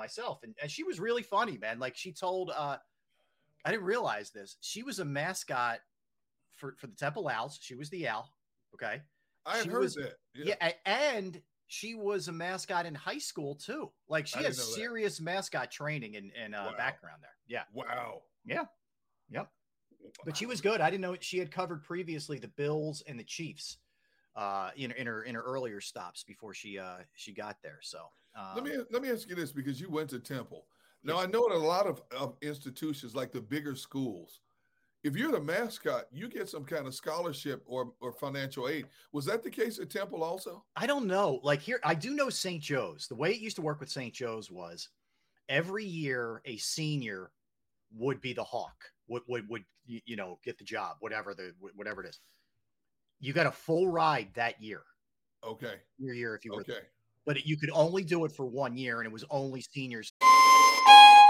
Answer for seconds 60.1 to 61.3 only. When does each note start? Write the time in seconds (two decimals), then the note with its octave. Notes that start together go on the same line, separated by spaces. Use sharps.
60.23 C6
60.88 G#5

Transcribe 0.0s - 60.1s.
myself, and, and she was really funny, man. Like she told, uh, I didn't realize this. She was a mascot for for the Temple Owls. She was the owl. Okay. I she heard was, that. Yeah. yeah. and she was a mascot in high school too. Like she has serious that. mascot training and, and uh, wow. background there. Yeah. Wow. Yeah. Yep. But she was good. I didn't know she had covered previously the Bills and the Chiefs uh, in, in her in her earlier stops before she uh, she got there. So um, let me let me ask you this because you went to Temple. Now I know that a lot of, of institutions like the bigger schools, if you're the mascot, you get some kind of scholarship or, or financial aid. Was that the case at Temple also? I don't know. Like here, I do know St. Joe's. The way it used to work with St. Joe's was every year a senior would be the hawk, would would, would you know get the job, whatever the whatever it is. You got a full ride that year. Okay. Your year, if you were. Okay. But you could only do it for one year, and it was only seniors